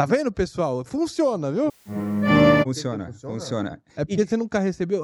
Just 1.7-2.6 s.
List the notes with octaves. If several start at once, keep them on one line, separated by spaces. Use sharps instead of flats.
G#2 E3
D#2 B2 D#3 D4 D5